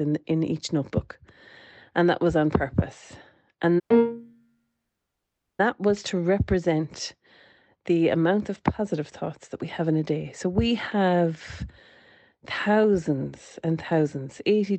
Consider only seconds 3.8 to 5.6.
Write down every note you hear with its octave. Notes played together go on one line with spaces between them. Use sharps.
A#3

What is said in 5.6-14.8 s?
that was to represent the amount of positive thoughts that we have in a day. So we have thousands and thousands, 80